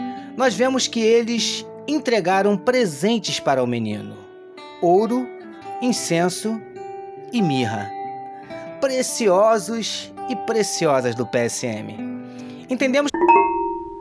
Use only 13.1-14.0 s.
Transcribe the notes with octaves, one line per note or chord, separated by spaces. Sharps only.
E4
F4
A#5
G4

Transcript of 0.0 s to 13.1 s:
nós vemos que eles entregaram presentes para o menino: ouro, incenso e mirra. Preciosos e preciosas do PSM. Entendemos